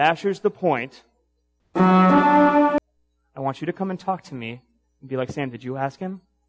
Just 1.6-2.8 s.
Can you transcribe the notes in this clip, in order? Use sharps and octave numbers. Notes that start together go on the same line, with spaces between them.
F#3
D4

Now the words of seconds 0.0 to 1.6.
Asher's the point,